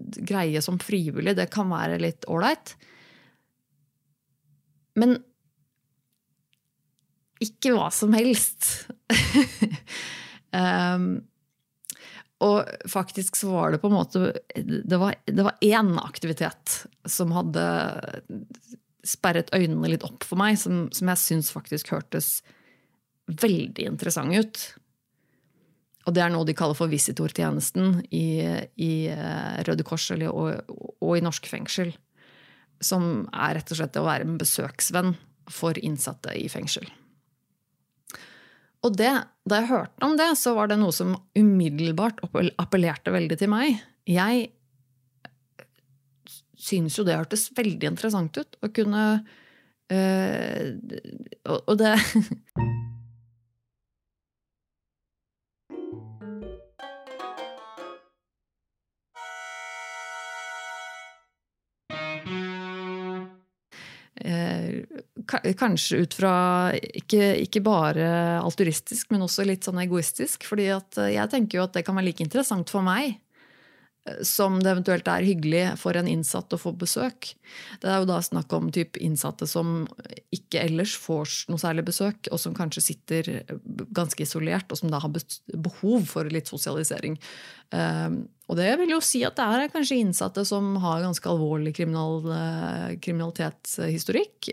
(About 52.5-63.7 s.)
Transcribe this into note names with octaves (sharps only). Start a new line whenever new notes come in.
C#2 A#2 A#5 E7
C#4 D#4 F4 F#4 A#4
A2
G#3 A4
A1 F#4 A#4 D5
C#4 G5
C4 C5
G#3 B3 F#4 G#4
A#3 A#4 C5 G5
A3
F3 A3 C#4 G#4
A#4 E5 F#5
D#3 D#4
F#3